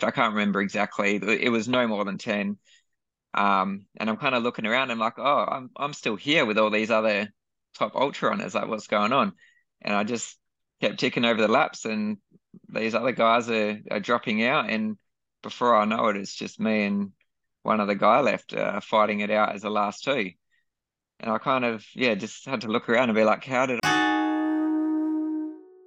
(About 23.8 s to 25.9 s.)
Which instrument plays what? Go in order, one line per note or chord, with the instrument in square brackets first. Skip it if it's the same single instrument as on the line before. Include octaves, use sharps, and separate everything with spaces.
[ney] D#4 [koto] F#4 G#4 A4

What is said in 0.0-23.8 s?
I can't remember exactly. It was no more than 10. Um, and I'm kind of looking around. I'm like, oh, I'm I'm still here with all these other top ultra runners. Like, what's going on? And I just kept ticking over the laps, and these other guys are, are dropping out. And before I know it, it's just me and one other guy left uh, fighting it out as the last two. And I kind of yeah just had to look around and be like, how did